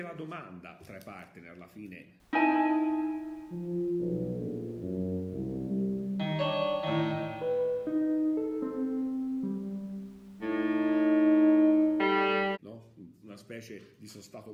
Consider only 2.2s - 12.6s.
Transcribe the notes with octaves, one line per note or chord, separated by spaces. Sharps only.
D#4 E4 G#5 A5
F3
B1
A#1
F#2
C2
G3
D#3
D4 C#5
A2 D#3
B4
D#4
A4
C4
G3
A2 D#4
G3 A4